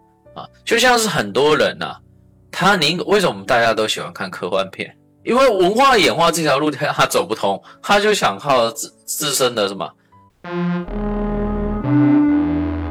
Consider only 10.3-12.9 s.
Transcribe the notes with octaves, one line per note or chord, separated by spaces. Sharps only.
F3
D#1 G#3
C3 D4
E2